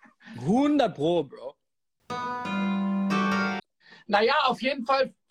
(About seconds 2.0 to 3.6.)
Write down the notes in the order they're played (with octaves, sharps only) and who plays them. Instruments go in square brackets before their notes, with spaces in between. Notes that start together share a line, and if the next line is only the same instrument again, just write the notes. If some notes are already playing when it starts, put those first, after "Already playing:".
[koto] B3
[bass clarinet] G3 [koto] F4
[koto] F#4 G4 A4
A#4 D5 F5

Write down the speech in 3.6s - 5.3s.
Naja, auf jeden Fall